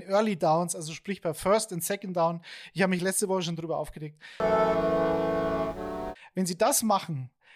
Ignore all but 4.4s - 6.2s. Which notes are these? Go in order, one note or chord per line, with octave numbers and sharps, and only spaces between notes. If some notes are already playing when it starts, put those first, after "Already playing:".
Already playing: F#2 E3 A3 A4
G2 F#3 A3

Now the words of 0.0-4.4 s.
Early Downs, also sprich bei First und Second Down, ich habe mich letzte Woche schon drüber aufgeregt,